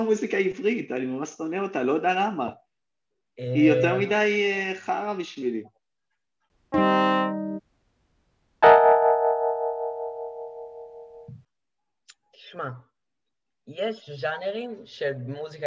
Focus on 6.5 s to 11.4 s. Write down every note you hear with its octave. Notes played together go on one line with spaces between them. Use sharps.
G3 C4 D#4
A#4 D#5 E5 F#5 G#5 A5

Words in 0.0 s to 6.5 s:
מוזיקה עברית, אני ממש שונא אותה, לא יודע למה. היא יותר אה, מדי אה, חרא בשבילי.